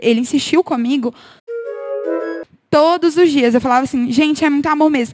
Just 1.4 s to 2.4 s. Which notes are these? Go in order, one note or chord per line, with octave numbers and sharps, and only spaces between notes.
A#4
G#4 C#5
E4 B4 C5 D#5
A4 G#6